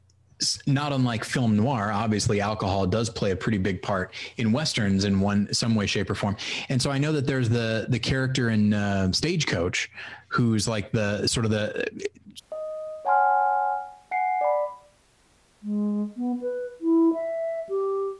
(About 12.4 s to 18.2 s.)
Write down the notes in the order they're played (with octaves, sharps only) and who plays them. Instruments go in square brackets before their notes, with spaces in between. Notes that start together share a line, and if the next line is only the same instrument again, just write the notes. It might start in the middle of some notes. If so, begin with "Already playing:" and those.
[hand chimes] D#5
C#5 F#5 G#5 A5 C6 F6
F#5 G#5 C7 C#7
D5 B5
[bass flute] G#3
B3
B4
E4
E5
G4